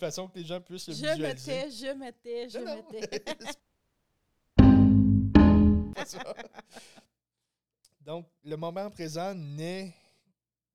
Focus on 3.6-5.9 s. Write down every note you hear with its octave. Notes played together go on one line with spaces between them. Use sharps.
G#1 G2 G#3 C4
D1 E2 G#3 D4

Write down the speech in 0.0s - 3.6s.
façon que les gens puissent le Je visualiser. mettais, je mettais, je Non, non, mettais. c'est